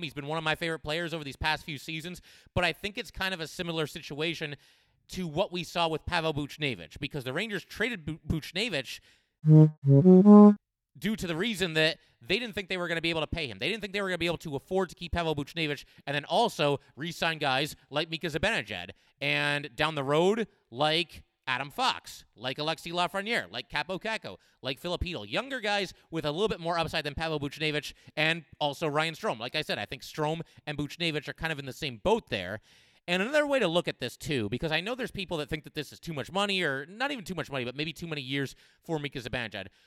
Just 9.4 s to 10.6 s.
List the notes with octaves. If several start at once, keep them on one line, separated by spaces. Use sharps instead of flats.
D#3
C#3
F#3
G#3